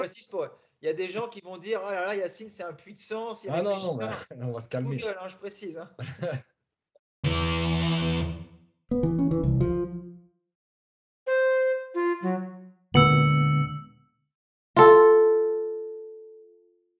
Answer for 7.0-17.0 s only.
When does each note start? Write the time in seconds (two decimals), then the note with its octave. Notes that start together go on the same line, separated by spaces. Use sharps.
7.24 E2 E3
8.91 B3
9.03 E3
9.19 C#4
9.31 E3
9.43 C2
9.60 F3
11.27 C5
11.95 F4
12.22 F#3
12.94 D2 A#2 D3 G#3 B3 E6 C#7 F#7
14.76 F4 A4